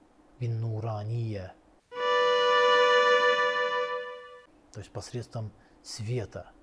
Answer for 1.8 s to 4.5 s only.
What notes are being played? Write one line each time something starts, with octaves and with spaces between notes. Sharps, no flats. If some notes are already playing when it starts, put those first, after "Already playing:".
B4 D5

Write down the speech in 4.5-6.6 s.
то есть посредством света.